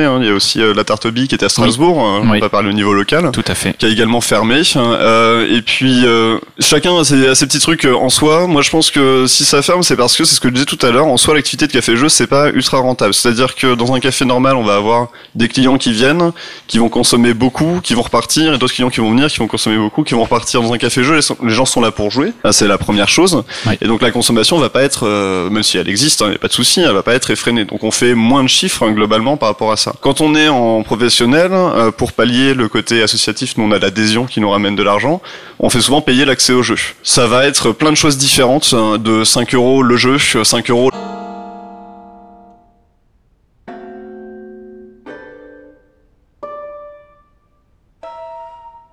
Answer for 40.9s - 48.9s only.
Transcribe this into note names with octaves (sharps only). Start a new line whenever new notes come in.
G3 G#3 A#3 E4 G#4 A4
A3 B3 C4 F#4 E5 F5
D4 G4 A4 B4 C5 D5
D5
E5 A#5